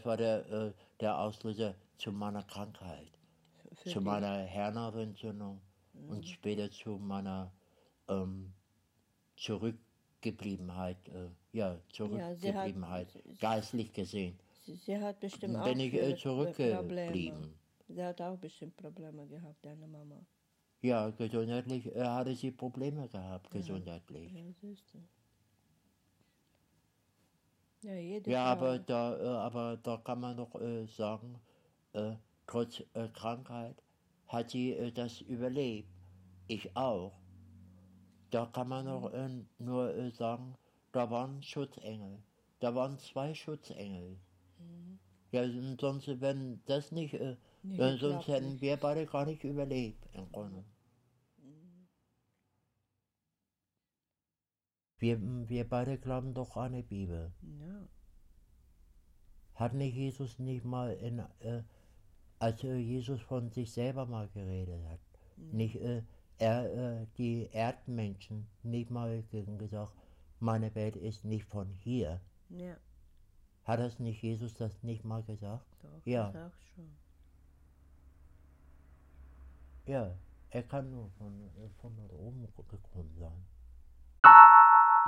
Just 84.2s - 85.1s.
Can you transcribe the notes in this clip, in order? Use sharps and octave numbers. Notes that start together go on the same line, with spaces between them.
A5 A#5 C#6 E6 F#6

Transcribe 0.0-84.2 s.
war der, äh, der Auslöser zu meiner Krankheit, zu meiner Herrenentzündung und später zu meiner ähm, Zurückgebliebenheit, äh, ja, Zurückgebliebenheit, geistlich gesehen. Sie, sie hat bestimmt auch Bin ich äh, Pro- zurückgeblieben. Sie hat auch bestimmt Probleme gehabt, deine Mama. Ja, gesundheitlich äh, hatte sie Probleme gehabt, gesundheitlich. Ja, siehst du. Ja, Ja, aber da, äh, aber da kann man doch äh, sagen, äh, trotz äh, Krankheit hat sie äh, das überlebt. Ich auch. Da kann man doch äh, nur äh, sagen, da waren Schutzengel. Da waren zwei Schutzengel. Ja, und sonst, wenn das nicht, geklappt sonst hätten wir beide gar nicht überlebt, im Grunde. Wir, wir beide glauben doch an die Bibel. Ja, Hat nicht Jesus nicht mal in, äh, als äh, Jesus von sich selber mal geredet hat, nicht äh, er, äh, die Erdmenschen nicht mal ge- gesagt, meine Welt ist nicht von hier. ja, Hat das nicht Jesus das nicht mal gesagt? doch, Ja. das auch schon. Ja, er kann nur von, äh, von dort oben gekommen sein.